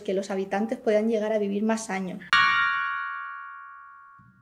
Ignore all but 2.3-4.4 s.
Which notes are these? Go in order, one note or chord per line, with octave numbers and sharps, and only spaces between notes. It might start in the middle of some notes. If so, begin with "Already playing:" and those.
C#6 D6 F6 F#6 G#6 A#6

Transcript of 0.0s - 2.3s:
que los habitantes puedan llegar a vivir más años.